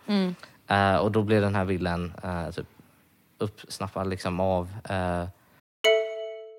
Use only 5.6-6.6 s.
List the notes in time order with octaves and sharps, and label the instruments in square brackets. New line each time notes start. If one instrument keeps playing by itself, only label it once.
[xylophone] A4 E5 C#7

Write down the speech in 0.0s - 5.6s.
Mm. Eh, och då blev den här bilden eh, typ uppsnappad liksom, av eh,